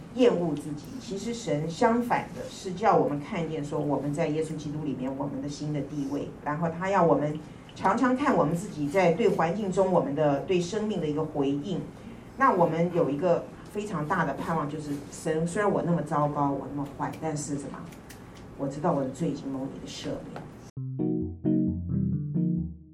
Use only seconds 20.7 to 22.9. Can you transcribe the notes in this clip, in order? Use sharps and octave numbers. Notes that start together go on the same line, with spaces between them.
C3
F3 A#3 D#4 F#4
F2
C#3 F#3 A#3 D#4
F2
C3 E3 G3
D3
F3 A#3 D#4
D#2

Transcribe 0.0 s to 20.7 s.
厌恶自己。其实神相反的是叫我们看见说我们在耶稣基督里面我们的新的地位，然后他要我们常常看我们自己在对环境中我们的对生命的一个回应。那我们有一个。非常大的盼望，就是神虽然我那么糟糕，我那么坏，但是什么？我知道我的罪已经蒙你的赦免